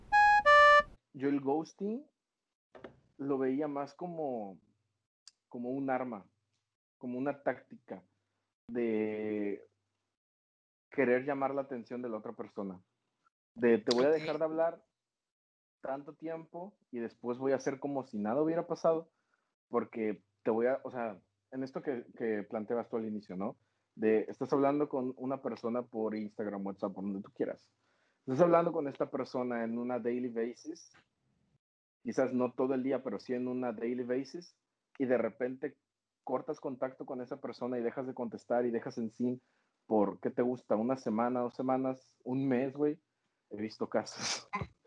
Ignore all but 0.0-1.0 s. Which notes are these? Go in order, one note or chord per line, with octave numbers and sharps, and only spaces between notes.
G#5
D5